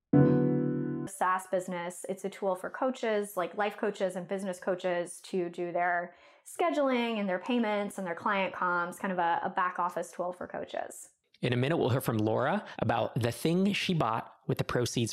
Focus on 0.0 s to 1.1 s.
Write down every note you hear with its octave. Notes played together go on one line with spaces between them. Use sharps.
D3 F#3 B3 E4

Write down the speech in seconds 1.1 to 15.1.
SaaS business. It's a tool for coaches, like life coaches and business coaches, to do their scheduling and their payments and their client comms, kind of a, a back office tool for coaches. In a minute, we'll hear from Laura about the thing she bought with the proceeds